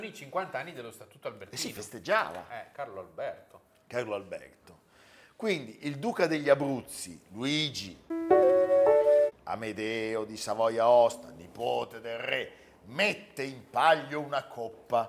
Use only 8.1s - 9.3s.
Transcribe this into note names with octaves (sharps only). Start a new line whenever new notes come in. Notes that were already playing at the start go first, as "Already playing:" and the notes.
Already playing: E4
F#4 D5
C5
C#5
C#5
A4 D5
D5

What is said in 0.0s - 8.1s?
i 50 anni dello Statuto eh Albertino. si festeggiava. Eh, Carlo Alberto. Carlo Alberto. Quindi il duca degli Abruzzi, Luigi